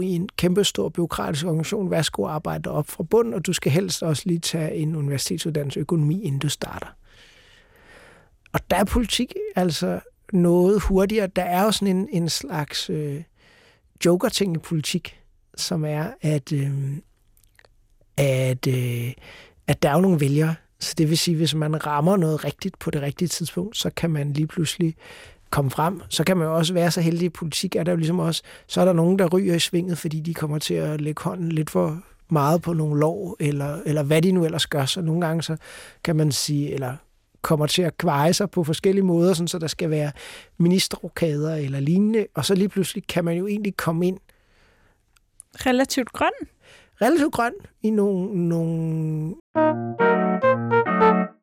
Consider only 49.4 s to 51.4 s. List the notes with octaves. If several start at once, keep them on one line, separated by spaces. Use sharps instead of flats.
A#2 D#4
F#3 A3 D#4 F#4 A#4
A#2 C5
A#4
F#3 A3 D#4 F#4
A4